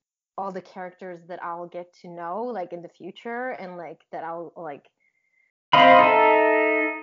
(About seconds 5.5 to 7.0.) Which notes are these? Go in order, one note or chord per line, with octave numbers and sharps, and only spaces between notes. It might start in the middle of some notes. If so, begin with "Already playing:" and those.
C4 C5 D#5 F5 B5
D#4 A4 E5